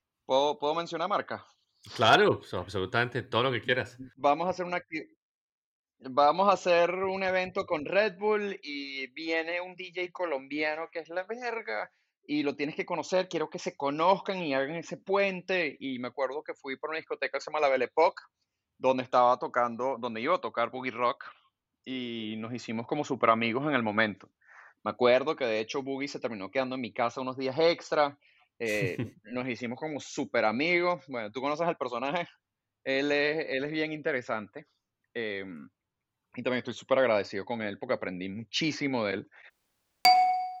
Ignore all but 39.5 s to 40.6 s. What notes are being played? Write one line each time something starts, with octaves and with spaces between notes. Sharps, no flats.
F#5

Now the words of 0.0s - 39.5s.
¿Puedo, ¿puedo mencionar marca? Claro, absolutamente, todo lo que quieras. Vamos a hacer una Vamos a hacer un evento con Red Bull y viene un DJ colombiano que es la verga y lo tienes que conocer, quiero que se conozcan y hagan ese puente. Y me acuerdo que fui por una discoteca que se llama La Belle Époque donde estaba tocando, donde iba a tocar Boogie Rock y nos hicimos como super amigos en el momento. Me acuerdo que de hecho Boogie se terminó quedando en mi casa unos días extra. Eh, nos hicimos como super amigos. Bueno, tú conoces al personaje. Él es, él es bien interesante. Em, y también estoy súper agradecido con él porque aprendí muchísimo de él.